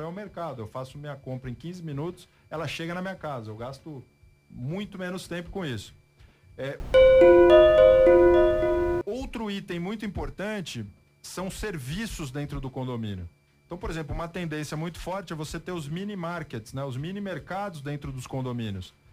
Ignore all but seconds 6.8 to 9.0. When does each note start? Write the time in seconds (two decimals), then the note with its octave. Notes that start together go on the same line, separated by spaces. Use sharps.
6.94 C5
7.21 F4
7.50 D#5
7.78 C5
8.07 F4
8.34 D#5
8.62 F4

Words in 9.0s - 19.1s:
outro item muito importante são serviços dentro do condomínio. Então, por exemplo, uma tendência muito forte é você ter os mini markets, né? os mini mercados dentro dos condomínios